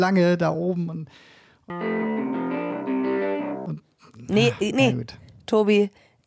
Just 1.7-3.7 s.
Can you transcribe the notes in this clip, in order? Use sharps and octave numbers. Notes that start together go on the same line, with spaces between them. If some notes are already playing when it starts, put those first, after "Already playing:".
Already playing: F3
A3
D2
C3
F3
D4
C2
C3
G3
D4
C2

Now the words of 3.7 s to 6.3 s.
Nee, na nee. Tobi,